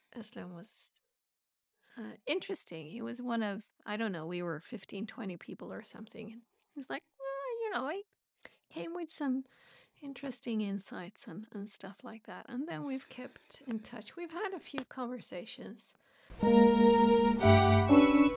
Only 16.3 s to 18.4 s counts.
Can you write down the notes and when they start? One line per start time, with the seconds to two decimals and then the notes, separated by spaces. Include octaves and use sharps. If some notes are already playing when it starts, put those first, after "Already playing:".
16.43 G#3 A#3 A#4
17.43 G2 A3 G4 E5 F#5 B5
17.89 C#4 D4 B4 C#6 E6